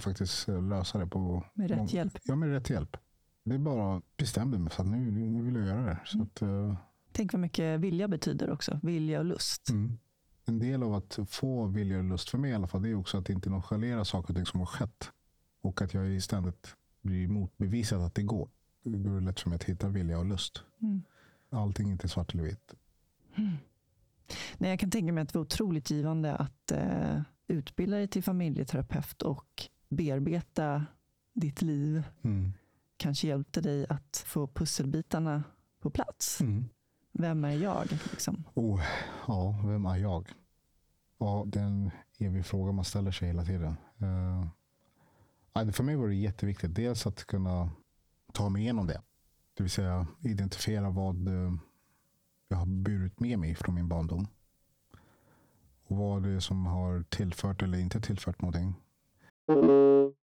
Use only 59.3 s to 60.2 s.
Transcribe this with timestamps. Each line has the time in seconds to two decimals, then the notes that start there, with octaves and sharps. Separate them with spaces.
59.49 D#3
59.55 C#3
59.61 E2
59.68 C#3